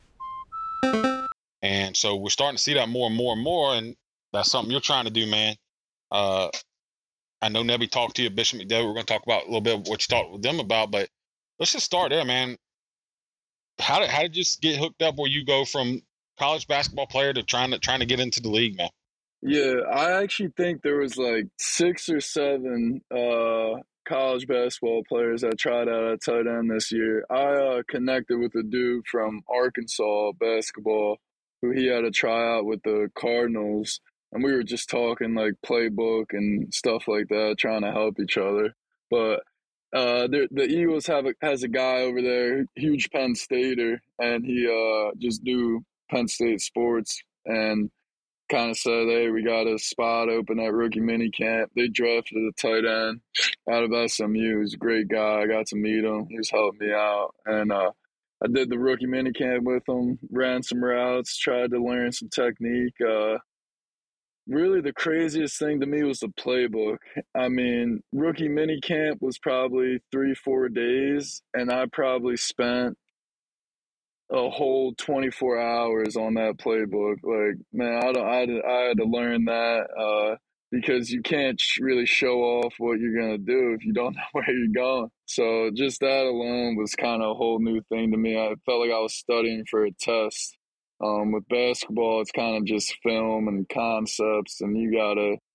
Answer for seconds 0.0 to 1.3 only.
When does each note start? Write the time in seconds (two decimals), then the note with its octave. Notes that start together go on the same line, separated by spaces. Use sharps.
0.20 C6
0.52 E6
0.83 C4
0.93 A3
1.03 C4